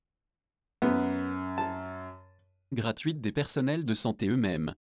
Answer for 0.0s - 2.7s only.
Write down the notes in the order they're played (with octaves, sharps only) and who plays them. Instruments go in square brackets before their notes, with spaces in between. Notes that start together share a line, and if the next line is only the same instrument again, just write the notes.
[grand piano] F#2 [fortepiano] B3
[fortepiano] A5